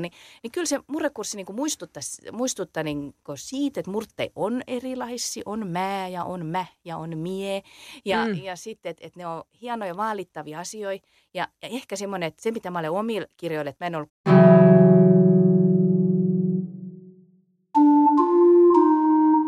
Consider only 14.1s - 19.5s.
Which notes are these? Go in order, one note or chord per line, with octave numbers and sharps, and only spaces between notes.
C#3 E3 F#3 G3
D4
F4
D#4